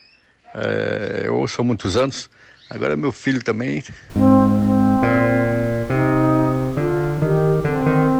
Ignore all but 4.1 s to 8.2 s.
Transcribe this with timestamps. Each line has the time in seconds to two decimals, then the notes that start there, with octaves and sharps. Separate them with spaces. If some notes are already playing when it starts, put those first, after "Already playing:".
4.15 G#2 C4
4.59 C4
5.02 A#2
5.90 C3 D#4
6.77 D3 F4
7.22 D#3 G4
7.64 D3 C4
7.86 D#3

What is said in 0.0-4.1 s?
É, eu ouço há muitos anos. Agora meu filho também,